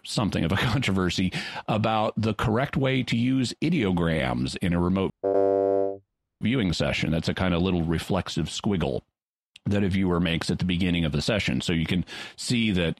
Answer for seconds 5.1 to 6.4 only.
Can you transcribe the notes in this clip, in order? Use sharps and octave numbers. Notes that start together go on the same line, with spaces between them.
G2
G2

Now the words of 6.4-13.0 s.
viewing session. That's a kind of little reflexive squiggle that a viewer makes at the beginning of the session. So you can see that,